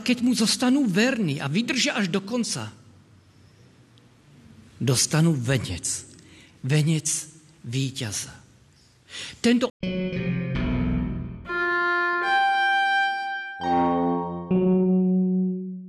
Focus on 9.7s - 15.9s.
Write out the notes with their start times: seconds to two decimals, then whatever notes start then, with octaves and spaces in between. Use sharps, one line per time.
9.83 F#3
10.12 C3 F3
10.54 E1 B1 F2 C3
11.46 F4
12.24 G5
13.61 F2 G5 A#5 C#6
14.51 F#3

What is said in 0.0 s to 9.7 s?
keď mu zostanú verní a vydržia až do konca, dostanú venec. Venec víťaza. Tento